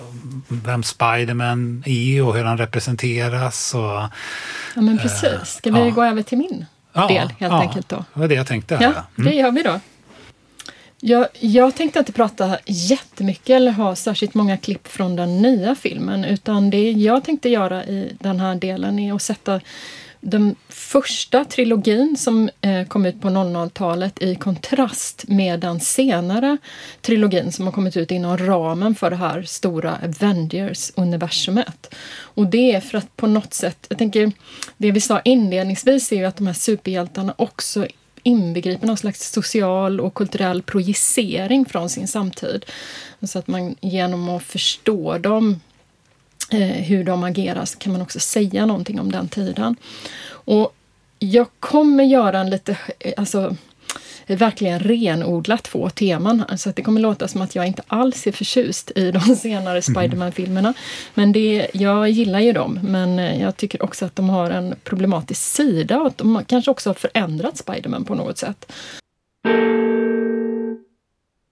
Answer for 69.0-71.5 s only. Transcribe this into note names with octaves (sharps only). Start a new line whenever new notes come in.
A#3 G4 A4 A#4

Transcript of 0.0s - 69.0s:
vem Spiderman är och hur han representeras. Och, Ja, men precis. Ska vi ja. gå över till min ja, del helt ja, enkelt då? Det var det jag tänkte. Här. Ja, det gör vi då. Jag, jag tänkte inte prata jättemycket eller ha särskilt många klipp från den nya filmen utan det jag tänkte göra i den här delen är att sätta den första trilogin som eh, kom ut på 00-talet i kontrast med den senare trilogin som har kommit ut inom ramen för det här stora Avengers-universumet. Och det är för att på något sätt, jag tänker, det vi sa inledningsvis är ju att de här superhjältarna också inbegriper någon slags social och kulturell projicering från sin samtid. Så att man genom att förstå dem eh, hur de agerar så kan man också säga någonting om den tiden. Och jag kommer göra en lite, eh, alltså verkligen renodla två teman. här, Så det kommer låta som att jag inte alls är förtjust i de senare Spiderman-filmerna. Men det, jag gillar ju dem, men eh, jag tycker också att de har en problematisk sida och att de kanske också har förändrat Spiderman på något sätt.